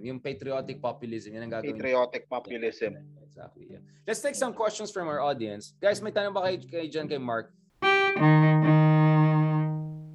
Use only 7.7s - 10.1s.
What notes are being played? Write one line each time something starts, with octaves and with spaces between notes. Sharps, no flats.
G4
D#3
D#3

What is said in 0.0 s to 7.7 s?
Yung patriotic populism. Yan ang gagawin. Patriotic populism. Exactly. Yeah. Let's take some questions from our audience. Guys, may tanong ba kay, kay John, kay Mark?